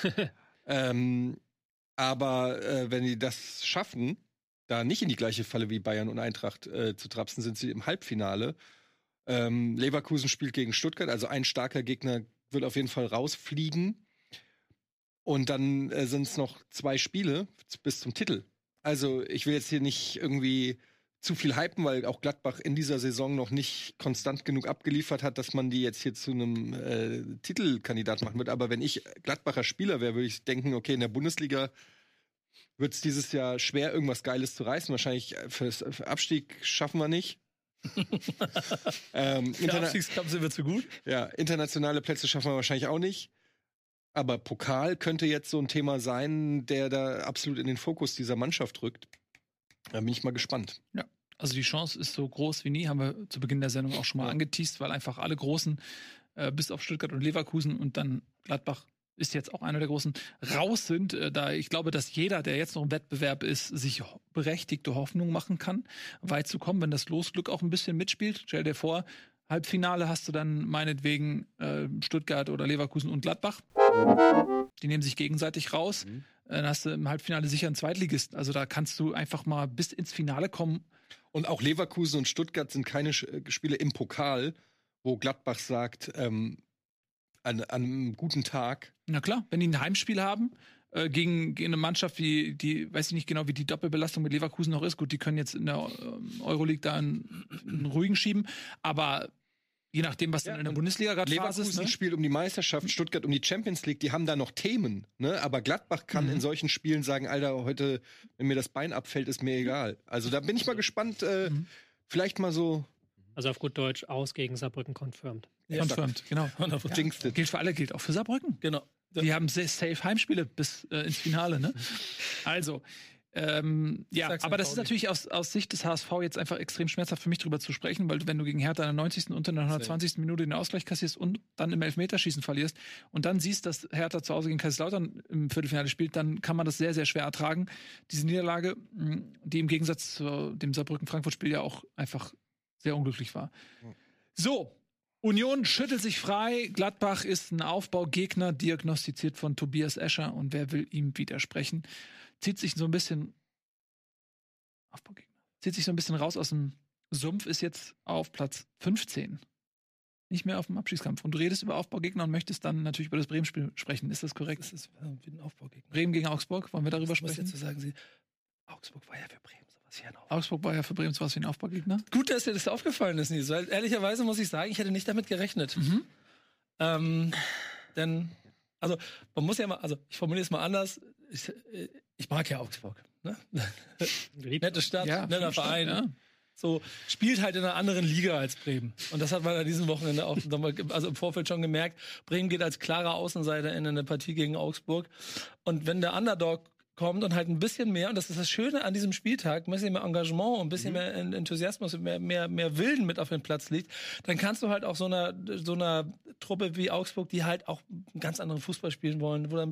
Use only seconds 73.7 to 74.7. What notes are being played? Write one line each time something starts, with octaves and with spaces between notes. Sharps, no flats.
G#4 A#4 C5 E5 G5 G#5
A2 A#4
G2 B2 G#3 A#3 B3 C#4
E4 A#4 E5 F#5
E3 A#3 D4 D#4 C#5
C4 G4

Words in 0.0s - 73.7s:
ähm, aber äh, wenn die das schaffen, da nicht in die gleiche Falle wie Bayern und Eintracht äh, zu trapsen, sind sie im Halbfinale. Ähm, Leverkusen spielt gegen Stuttgart, also ein starker Gegner wird auf jeden Fall rausfliegen. Und dann äh, sind es noch zwei Spiele bis zum Titel. Also ich will jetzt hier nicht irgendwie zu viel hypen, weil auch Gladbach in dieser Saison noch nicht konstant genug abgeliefert hat, dass man die jetzt hier zu einem äh, Titelkandidat machen wird. Aber wenn ich Gladbacher Spieler wäre, würde ich denken, okay, in der Bundesliga wird es dieses Jahr schwer, irgendwas Geiles zu reißen. Wahrscheinlich fürs, für Abstieg schaffen wir nicht. ähm, interna Abstiegskampf sind wir zu gut. ja, internationale Plätze schaffen wir wahrscheinlich auch nicht. Aber Pokal könnte jetzt so ein Thema sein, der da absolut in den Fokus dieser Mannschaft rückt. Da bin ich mal gespannt. Ja, also die Chance ist so groß wie nie, haben wir zu Beginn der Sendung auch schon mal angeteased, weil einfach alle Großen, äh, bis auf Stuttgart und Leverkusen und dann Gladbach ist jetzt auch einer der Großen, raus sind. Äh, da ich glaube, dass jeder, der jetzt noch im Wettbewerb ist, sich berechtigte Hoffnung machen kann, weit zu kommen, wenn das Losglück auch ein bisschen mitspielt. Stell dir vor, Halbfinale hast du dann meinetwegen äh, Stuttgart oder Leverkusen und Gladbach.